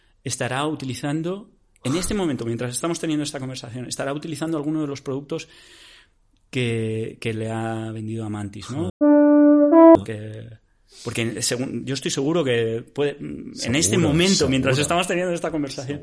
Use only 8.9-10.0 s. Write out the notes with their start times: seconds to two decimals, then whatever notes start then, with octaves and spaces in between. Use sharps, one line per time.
9.01 D4
9.71 E4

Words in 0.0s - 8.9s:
estará utilizando, en este momento, mientras estamos teniendo esta conversación, estará utilizando alguno de los productos que, que le ha vendido Amantis, ¿no?